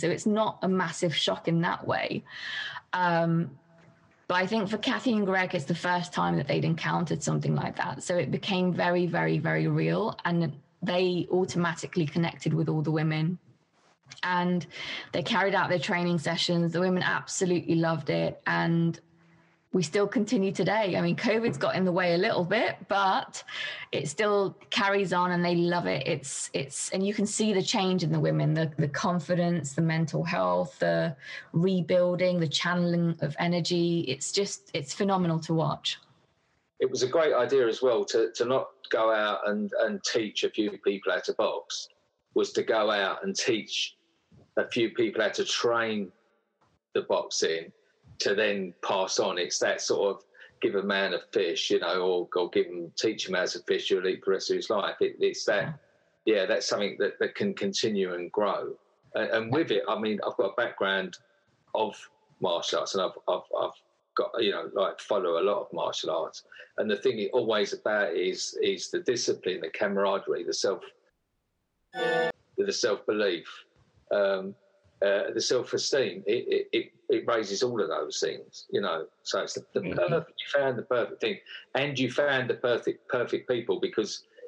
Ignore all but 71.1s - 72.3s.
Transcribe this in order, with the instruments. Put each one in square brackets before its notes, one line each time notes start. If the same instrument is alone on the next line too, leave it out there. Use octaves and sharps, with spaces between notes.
[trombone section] E3 F3 [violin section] A#3 A4 A6 [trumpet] F#5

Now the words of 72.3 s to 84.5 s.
the self belief. Um, uh, the self-esteem, it, it, it, raises all of those things, you know. So it's the, the mm-hmm. perfect, you found the perfect thing, and you found the perfect perfect people because